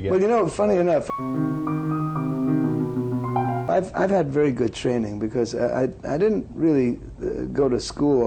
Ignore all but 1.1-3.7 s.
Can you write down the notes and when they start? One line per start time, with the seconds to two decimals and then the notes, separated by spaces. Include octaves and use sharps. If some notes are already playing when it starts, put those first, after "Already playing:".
Already playing: C#6
1.18 C3
1.34 D#3
1.51 D#3
1.67 D#3 D6
1.83 D#3
1.91 D#6
1.99 D#3
2.15 C3 D6
2.31 C3
2.47 D#3
2.64 B2
2.80 B2
2.96 B2
3.12 B2
3.24 C6
3.28 B2
3.36 G5
3.44 B2 F5